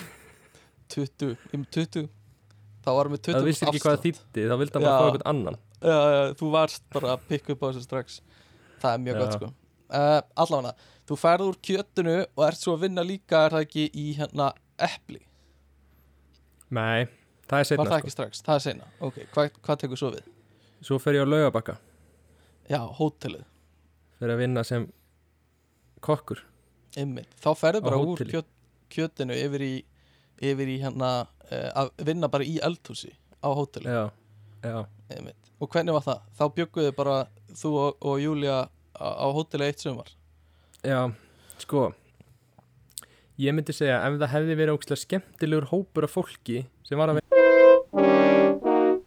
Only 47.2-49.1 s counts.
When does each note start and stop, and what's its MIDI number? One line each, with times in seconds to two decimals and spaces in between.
47.33 47.77 64
47.33 47.77 71
47.33 47.77 72
47.95 48.53 51
47.95 48.53 55
47.95 48.53 61
47.95 48.53 62
47.95 48.53 67
48.64 48.93 58
48.64 48.93 63
48.64 48.93 66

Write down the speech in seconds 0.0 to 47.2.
20, ég með 20 þá varum við 20 það vissi ekki hvað það þýtti, þá vildi bara Já. fá eitthvað annan. Já, já, þú varst bara að pikka upp á þessu strax. Það er mjög gott sko. Uh, allavega, þú færð úr kjötinu og ert svo að vinna líka, er það ekki í hérna epli, nei, það er var setna það sko. ekki strax? Það er seinna, ok, hvað, hvað tekur svo við? Svo fer ég á laugabakka já, hótelið, fyrir að vinna sem kokkur. Ymmið þá ferðu bara úr kjöt, kjötinu yfir í yfir í hérna uh, að vinna bara í eldhúsi á hóteli já, já, Einmitt. Og hvernig var það? Þá bjögguðu bara þú og, og Júlia á, á hóteli eitt sumar. Já sko ég myndi segja ef það hefði verið ógstlega skemmtilegur hópur af fólki sem var að